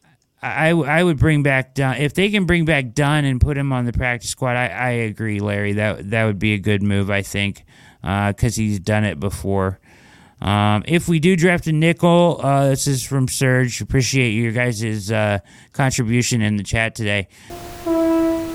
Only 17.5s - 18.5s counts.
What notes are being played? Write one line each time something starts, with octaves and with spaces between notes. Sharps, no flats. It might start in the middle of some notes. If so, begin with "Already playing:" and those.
Already playing: F4
E4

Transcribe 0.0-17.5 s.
I, I would bring back Dunn if they can bring back Dunn and put him on the practice squad. I, I agree, Larry. That that would be a good move. I think because uh, he's done it before. Um, if we do draft a nickel, uh, this is from Serge. Appreciate your guys' uh, contribution in the chat today.